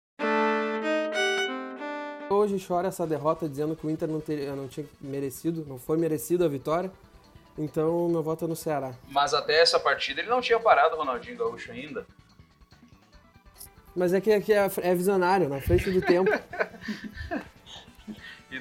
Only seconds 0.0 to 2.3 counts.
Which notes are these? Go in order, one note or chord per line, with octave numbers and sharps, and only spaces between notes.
A3 D4
D#4
G4 F#5
C4
D4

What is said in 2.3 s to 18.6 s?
hoje chora essa derrota dizendo que o Inter não, ter, não tinha merecido, não foi merecido a vitória. Então, meu voto é no Ceará. Mas até essa partida ele não tinha parado o Ronaldinho Gaúcho ainda. Mas é que, é, que é, é visionário, na frente do tempo. e